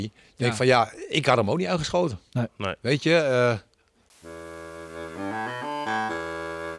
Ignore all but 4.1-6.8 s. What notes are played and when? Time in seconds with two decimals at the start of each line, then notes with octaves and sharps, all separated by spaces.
4.24 E2
5.17 G2
5.32 A2
5.47 B2
5.62 D3
5.86 A2
6.09 E2